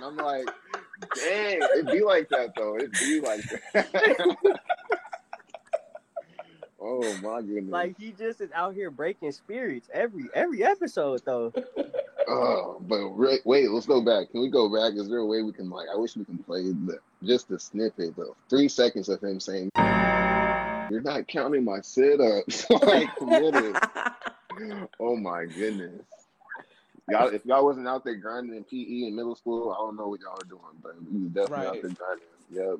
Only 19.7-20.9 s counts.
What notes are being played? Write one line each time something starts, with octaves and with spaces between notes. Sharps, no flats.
A1 F#3 A#5